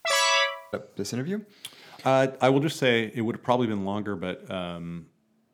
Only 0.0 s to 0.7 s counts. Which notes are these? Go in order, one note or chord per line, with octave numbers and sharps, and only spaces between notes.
C#5 E5 B5 D6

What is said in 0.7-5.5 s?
up this interview? Uh, I will just say it would have probably been longer, but um,